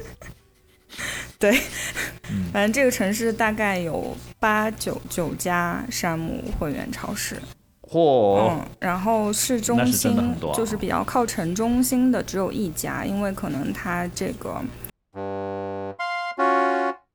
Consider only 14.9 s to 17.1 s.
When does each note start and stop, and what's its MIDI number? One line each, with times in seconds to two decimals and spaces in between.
15.15 15.91 43
15.99 16.31 77
15.99 16.31 84
16.38 16.90 61
16.38 16.90 65
16.38 16.90 66